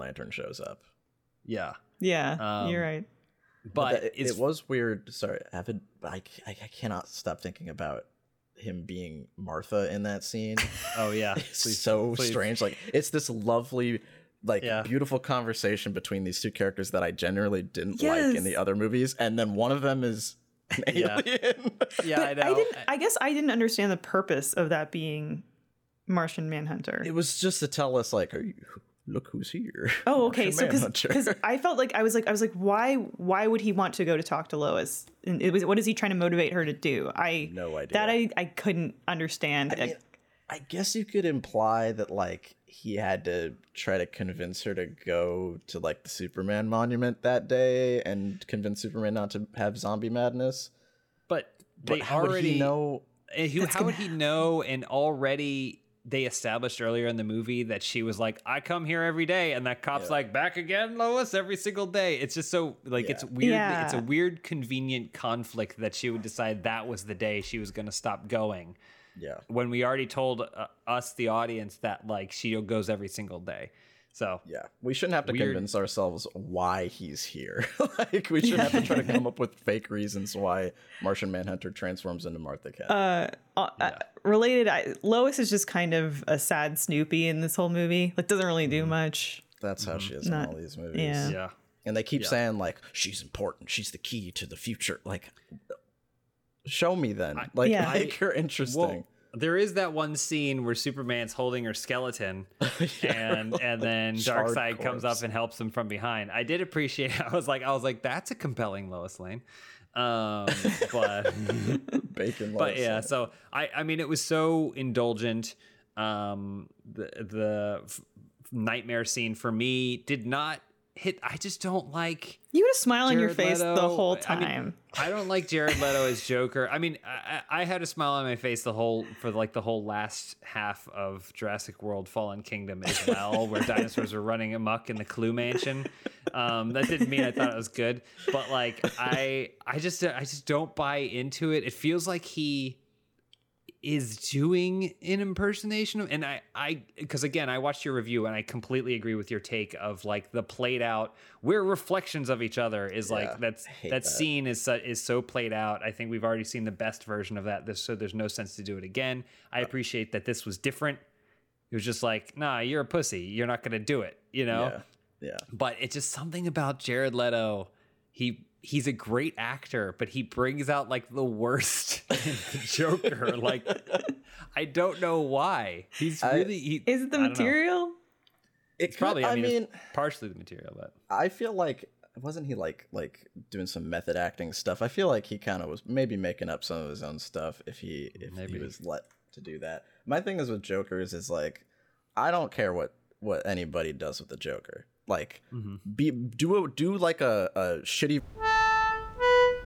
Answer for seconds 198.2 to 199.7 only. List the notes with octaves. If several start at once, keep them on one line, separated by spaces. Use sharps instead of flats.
A4
B4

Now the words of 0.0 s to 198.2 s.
Lantern shows up. Yeah. Yeah, you're um, right. But That- it, was weird. Sorry, Avid, I, I, I cannot stop thinking about him being Martha in that scene. oh yeah, It's Please- so please. strange. Like it's this lovely, like Yeah. beautiful conversation between these two characters that I generally didn't like in the other movies, and then one of them is an Yeah. alien. Yeah, I know. I didn't. I guess I didn't understand the purpose of that being Martian Manhunter. it was just to tell us like, are you look who's here. Oh, okay. So Martian because I felt like I was like I was like why why would he want to go to talk to Lois? And it was what is he trying to motivate her to do? I No idea. That I I couldn't understand. I, mean, I guess you could imply that like he had to try to convince her to go to like the Superman monument that day and convince Superman not to have zombie madness. But But they how already would he know? Eh, and he- how would he know? And already they established earlier in the movie that she was like, "I come here every day," and that cop's Yeah. like, "Back again, Lois, every single day." It's just so like it's weird. Yeah. It's a weird, convenient conflict that she would decide that was the day she was going to stop going Yeah. when we already told uh, us, the audience, that like she goes every single day. So Yeah, we shouldn't have to Weird. convince ourselves why he's here. like we shouldn't have to try to come up with fake reasons why Martian Manhunter transforms into Martha Kent. uh, uh, related, I, Lois is just kind of a sad Snoopy in this whole movie. Like doesn't really do much. That's how she is Not- in all these movies. yeah. yeah. And they keep saying like she's important, she's the key to the future. Like, show me then. Like, Yeah. make her interesting. Well, there is that one scene where Superman's holding her skeleton, and and then Darkseid comes up and helps him from behind. I did appreciate. I was like, I was like, that's a compelling Lois Lane. Um, but Bacon. but Lois. yeah, so I I mean, it was so indulgent. Um, the the f- Knightmare scene for me did not hit. I just don't like. You had a smile on your Jared face the Leto- whole I mean, time. I don't like Jared Leto as Joker. I mean, I, I I had a smile on my face the whole for like the whole last half of Jurassic World: Fallen Kingdom as well, where dinosaurs were running amok in the Clue Mansion. Um, that didn't mean I thought it was good, but like I I just I just don't buy into it. It feels like he is doing an impersonation of and i i because again i watched your review and i completely agree with your take of like the played out we're reflections of each other is Yeah, like that's that, that. scene is so, is so played out i think we've already seen the best version of that this so there's no sense to do it again i uh, appreciate that this was different it was just like nah you're a pussy you're not gonna do it you know yeah, yeah. but it's just something about Jared Leto. He he's a great actor, but he brings out like the worst in the Joker. like I don't know why. He's I- really he, Is it the I know. material? It Probably. could- I, I mean, mean, it's partially the material, but I feel like wasn't he like like doing some method acting stuff? I feel like he kind of was maybe making up some of his own stuff if he if Maybe. he was let to do that. My thing is with Jokers is like I don't care what what anybody does with the Joker. Like mm-hmm. be do a, do like a, a shitty